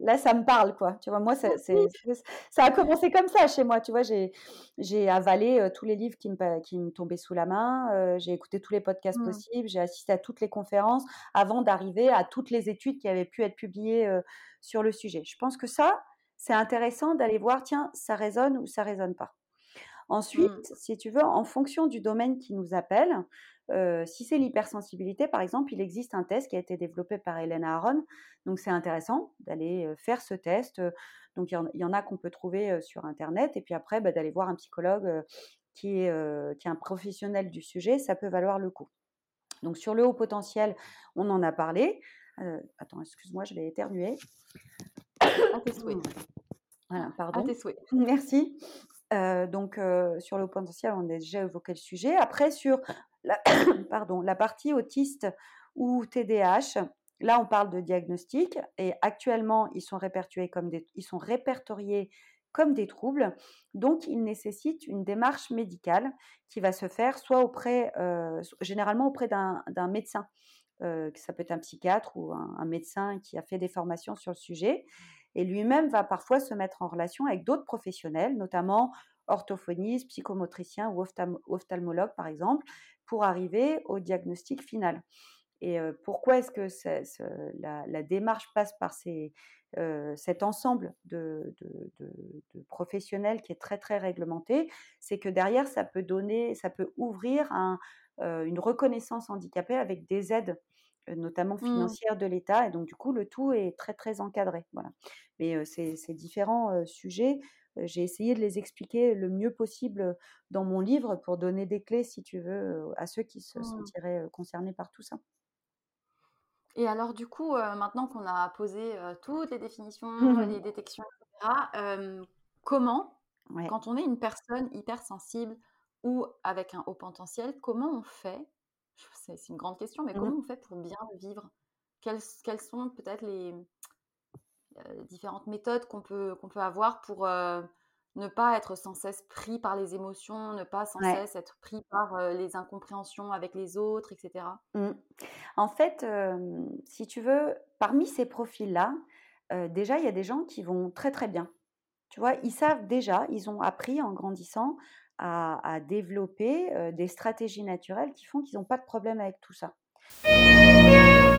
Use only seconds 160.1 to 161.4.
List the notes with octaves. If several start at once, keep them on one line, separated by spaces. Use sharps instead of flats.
A#1 G#2 F3 A#3 D#5
C#5